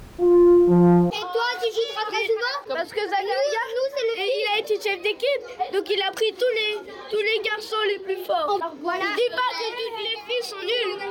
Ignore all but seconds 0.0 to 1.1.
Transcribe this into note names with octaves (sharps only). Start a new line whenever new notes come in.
F4
F3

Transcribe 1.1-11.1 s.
Et toi, tu joues très très souvent? Parce que et il a été chef d'équipe, donc il a pris tous les tous les garçons les plus forts. Voilà. Je dis pas que toutes les filles sont nulles.